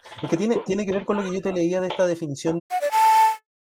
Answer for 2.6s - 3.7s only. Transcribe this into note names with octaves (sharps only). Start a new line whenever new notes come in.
F#5
D5
A5